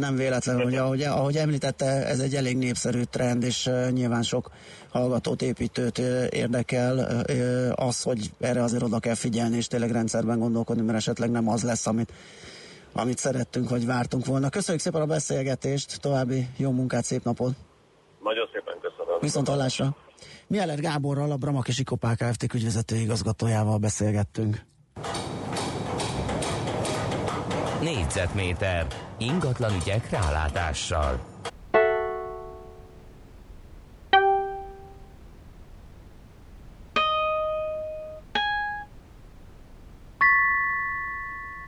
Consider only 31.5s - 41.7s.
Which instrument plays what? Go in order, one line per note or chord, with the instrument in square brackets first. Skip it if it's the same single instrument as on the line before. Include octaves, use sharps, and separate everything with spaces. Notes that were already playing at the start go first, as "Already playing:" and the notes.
[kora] F#4 A4 E5
[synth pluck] G4 G5
[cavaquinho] D#5
G#5
[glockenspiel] C#6 A6 B6